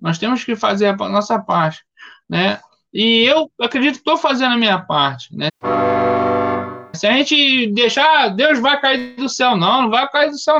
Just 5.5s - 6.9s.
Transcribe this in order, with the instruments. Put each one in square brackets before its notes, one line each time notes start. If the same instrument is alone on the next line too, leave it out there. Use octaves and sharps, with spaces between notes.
[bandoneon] G2 B2